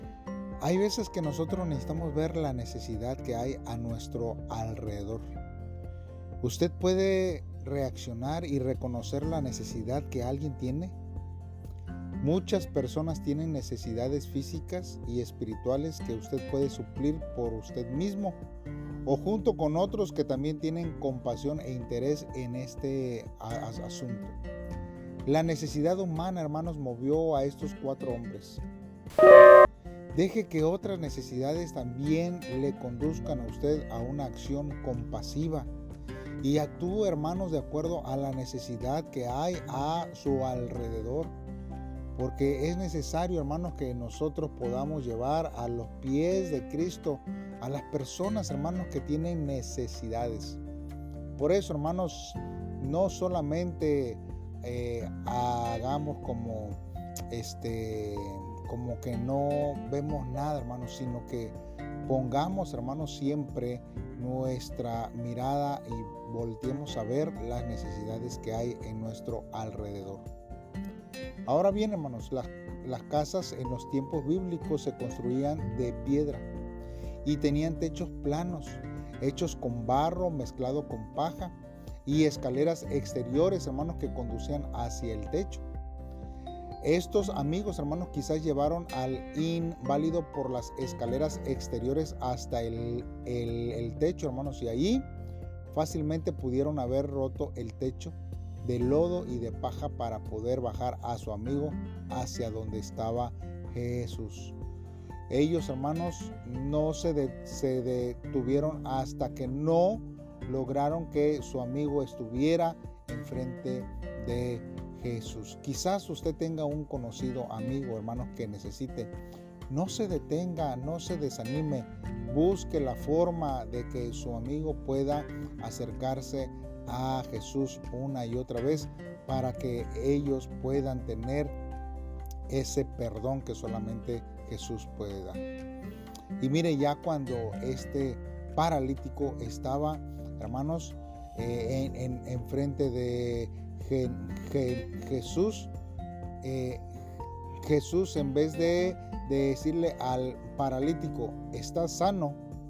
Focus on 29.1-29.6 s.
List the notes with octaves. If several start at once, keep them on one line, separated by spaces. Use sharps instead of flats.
F#4 C5 D5 D#5